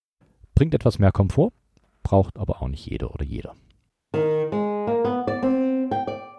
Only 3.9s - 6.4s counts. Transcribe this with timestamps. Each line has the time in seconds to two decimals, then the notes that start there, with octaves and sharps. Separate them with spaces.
4.14 D#3
4.52 G#3
4.87 A#3
5.05 B3
5.27 D5
5.43 C4
5.91 G5
6.07 D5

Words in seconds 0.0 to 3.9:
Bringt etwas mehr Komfort, braucht aber auch nicht jeder oder jeder.